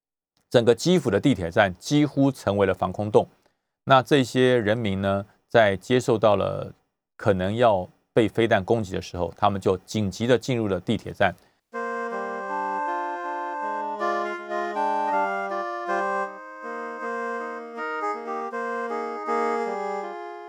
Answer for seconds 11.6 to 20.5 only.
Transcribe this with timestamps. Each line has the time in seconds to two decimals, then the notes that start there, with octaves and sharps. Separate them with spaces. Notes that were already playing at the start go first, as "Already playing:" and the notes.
11.74 A#3 C5
12.11 G3 C5
12.49 D4
12.87 F4
13.23 D4
13.62 G#3
14.00 F4 D5
14.24 F5
14.38 G#3
14.50 D#5
14.75 D4 G5
15.07 D#5
15.12 G3 F5
15.50 F4 D5
15.88 G3 C5
16.26 D#4
16.63 A#3
17.01 A#3
17.40 D#4
17.76 D#4 A#4
18.02 G#4
18.14 A#3
18.26 G4
18.52 A#3 C5
18.90 D#4 G#4
19.27 A#3 G#4
19.66 G3
20.02 F4